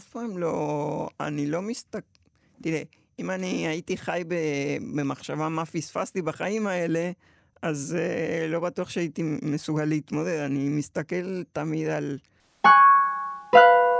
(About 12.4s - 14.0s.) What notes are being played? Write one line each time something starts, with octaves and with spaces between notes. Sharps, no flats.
G#5 C#6 F#6
B4 F5 F#6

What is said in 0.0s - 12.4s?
אף פעם לא... אני לא מסתכל... תראה, אם אני הייתי חי ב... במחשבה מה פספסתי בחיים האלה, אז uh, לא בטוח שהייתי מסוגל להתמודד. אני מסתכל תמיד על